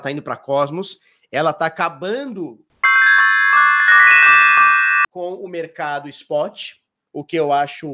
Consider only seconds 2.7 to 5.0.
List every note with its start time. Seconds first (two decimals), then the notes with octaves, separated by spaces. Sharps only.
2.84 C#6 E6 G6 C7
2.96 G6
3.02 A6
3.06 G#6
3.18 C#6 E6 G6 A6
3.53 D6 F#6
3.80 A6
3.88 F#6 A#6
3.92 D6
4.00 B6
4.07 D#7
4.11 E7
4.22 D6 G6 E7
4.57 D6 G6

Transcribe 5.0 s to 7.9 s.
com o mercado spot, o que eu acho